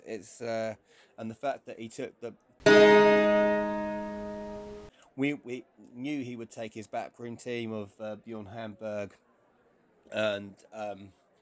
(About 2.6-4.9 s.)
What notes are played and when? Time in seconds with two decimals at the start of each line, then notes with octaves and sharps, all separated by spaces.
2.66 G#3 D#4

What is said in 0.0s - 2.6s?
It's uh, and the fact that he took the